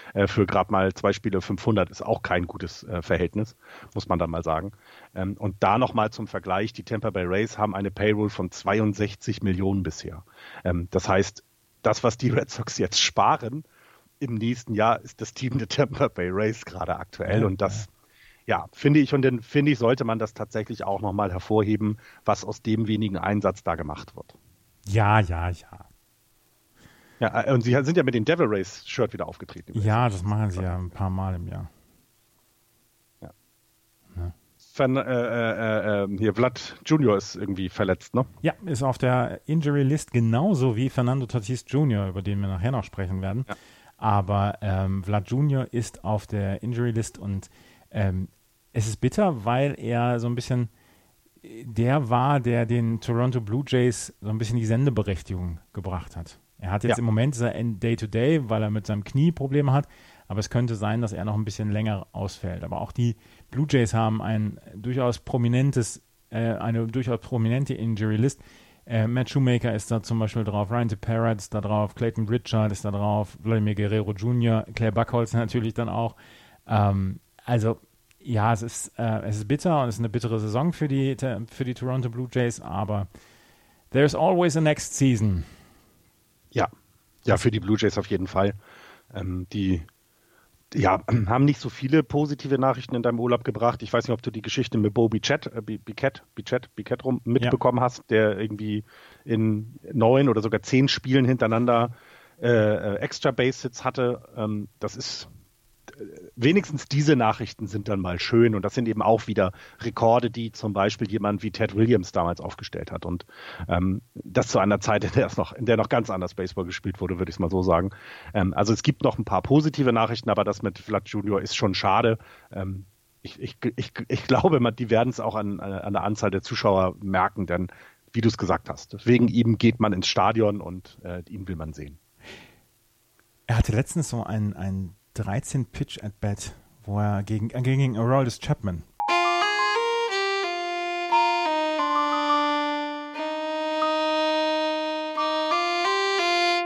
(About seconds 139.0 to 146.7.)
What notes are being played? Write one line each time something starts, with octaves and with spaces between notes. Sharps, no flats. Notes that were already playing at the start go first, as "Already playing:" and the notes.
Already playing: G#5 A#5
F4 C6
D6
G#4 D#6
C6
A#4
G4
F4
F4 A#5
D#4
D4 C6
C6
D6
D#6
D6
D#4
D#6
D#4 D6
F4 D6
G4 C6
F4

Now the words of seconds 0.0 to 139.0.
äh, für gerade mal zwei Spiele 500 ist auch kein gutes äh, Verhältnis, muss man dann mal sagen. Ähm, und da nochmal zum Vergleich, die Tampa Bay Rays haben eine Payroll von 62 Millionen bisher. Ähm, das heißt, das, was die Red Sox jetzt sparen, im nächsten Jahr ist das Team der Tampa Bay Rays gerade aktuell und das ja, finde ich, und dann finde ich, sollte man das tatsächlich auch nochmal hervorheben, was aus dem wenigen Einsatz da gemacht wird. Ja, ja, ja. Ja, äh, und sie sind ja mit dem Devil Race Shirt wieder aufgetreten. Ja, das machen sie ja ein paar Mal im Jahr. Ja. ja. Fan, äh, äh, äh, hier, Vlad Junior ist irgendwie verletzt, ne? Ja, ist auf der Injury List genauso wie Fernando Tatis Junior, über den wir nachher noch sprechen werden. Ja. Aber ähm, Vlad Junior ist auf der Injury List und ähm, es ist bitter, weil er so ein bisschen der war, der den Toronto Blue Jays so ein bisschen die Sendeberechtigung gebracht hat. Er hat jetzt ja. im Moment sein Day-to-Day, weil er mit seinem Knie Probleme hat, aber es könnte sein, dass er noch ein bisschen länger ausfällt. Aber auch die Blue Jays haben ein durchaus prominentes, äh, eine durchaus prominente Injury List. Äh, Matt Shoemaker ist da zum Beispiel drauf, Ryan Tepera ist da drauf, Clayton Richard ist da drauf, Vladimir Guerrero Jr., Claire Buckholz natürlich dann auch. Ähm, also ja, es ist, äh, es ist bitter und es ist eine bittere Saison für die, für die Toronto Blue Jays, aber there's always a next season. Ja, ja, für die Blue Jays auf jeden Fall. Ähm, die ja, haben nicht so viele positive Nachrichten in deinem Urlaub gebracht. Ich weiß nicht, ob du die Geschichte mit Bo Bichette, äh, Bichette, Bichette, Bichette rum mitbekommen ja. hast, der irgendwie in neun oder sogar zehn Spielen hintereinander äh, äh extra Base Hits hatte. Ähm, das ist wenigstens diese Nachrichten sind dann mal schön und das sind eben auch wieder Rekorde, die zum Beispiel jemand wie Ted Williams damals aufgestellt hat und ähm, das zu einer Zeit, in der es noch, in der noch ganz anders Baseball gespielt wurde, würde ich es mal so sagen. Ähm, also es gibt noch ein paar positive Nachrichten, aber das mit Vlad Junior ist schon schade. Ähm, ich, ich, ich, ich glaube, die werden es auch an, an der Anzahl der Zuschauer merken, denn wie du es gesagt hast, wegen ihm geht man ins Stadion und äh, ihn will man sehen. Er hatte letztens so ein, ein 13 Pitch at Bat, wo er gegen, äh, gegen Aroldis Chapman.